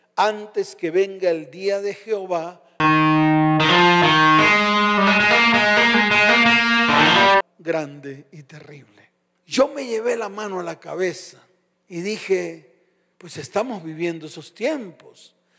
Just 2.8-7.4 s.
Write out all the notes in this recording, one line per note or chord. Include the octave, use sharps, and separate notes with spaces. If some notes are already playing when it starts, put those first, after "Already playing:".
Already playing: D#3
D#3
F3
D#3
G#3
G3
G#3
G#3
A#3
G#3
A#3
G#3
G#3
A#3
A#3
D3
D#3
F3
G3